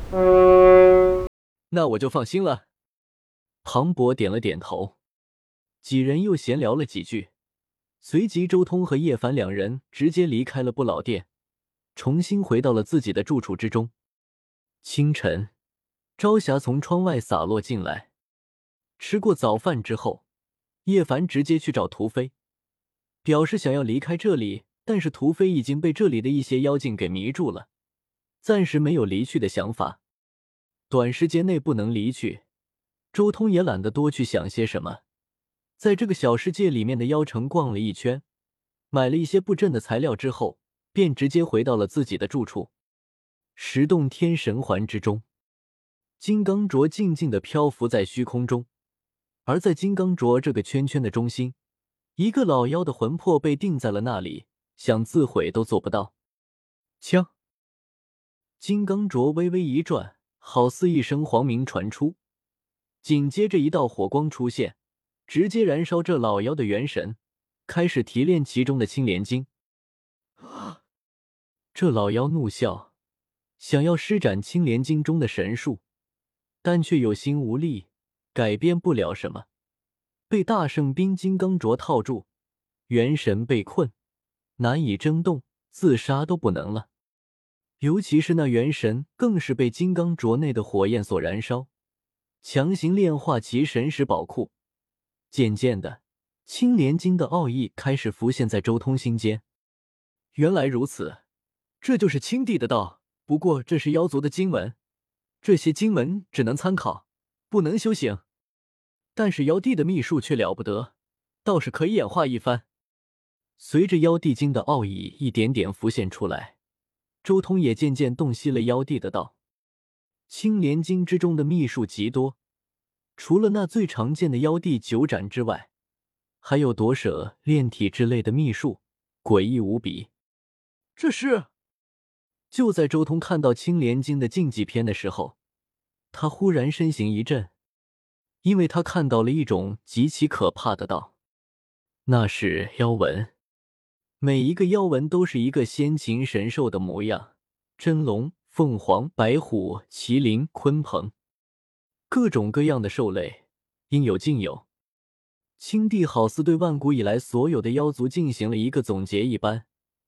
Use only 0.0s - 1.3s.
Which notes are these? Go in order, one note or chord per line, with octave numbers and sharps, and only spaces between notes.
F#3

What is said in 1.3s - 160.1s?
：“那我就放心了。”庞博点了点头。几人又闲聊了几句，随即周通和叶凡两人直接离开了不老殿，重新回到了自己的住处之中。清晨。朝霞从窗外洒落进来。吃过早饭之后，叶凡直接去找屠飞，表示想要离开这里。但是屠飞已经被这里的一些妖精给迷住了，暂时没有离去的想法。短时间内不能离去，周通也懒得多去想些什么，在这个小世界里面的妖城逛了一圈，买了一些布阵的材料之后，便直接回到了自己的住处——十洞天神环之中。金刚镯静静的漂浮在虚空中，而在金刚镯这个圈圈的中心，一个老妖的魂魄被定在了那里，想自毁都做不到。枪！金刚镯微微一转，好似一声黄鸣传出，紧接着一道火光出现，直接燃烧这老妖的元神，开始提炼其中的青莲晶。啊！这老妖怒笑，想要施展青莲晶中的神术。但却有心无力，改变不了什么，被大圣冰金刚镯套住，元神被困，难以争动，自杀都不能了。尤其是那元神，更是被金刚镯内的火焰所燃烧，强行炼化其神识宝库。渐渐的，青莲经的奥义开始浮现在周通心间。原来如此，这就是青帝的道。不过这是妖族的经文。这些经文只能参考，不能修行。但是妖帝的秘术却了不得，倒是可以演化一番。随着妖帝经的奥义一点点浮现出来，周通也渐渐洞悉了妖帝的道。青莲经之中的秘术极多，除了那最常见的妖帝九斩之外，还有夺舍、炼体之类的秘术，诡异无比。这是……就在周通看到青莲经的禁忌篇的时候，他忽然身形一震，因为他看到了一种极其可怕的道，那是妖纹。每一个妖纹都是一个先禽神兽的模样，真龙、凤凰、白虎、麒麟、鲲鹏，各种各样的兽类应有尽有。青帝好似对万古以来所有的妖族进行了一个总结一般，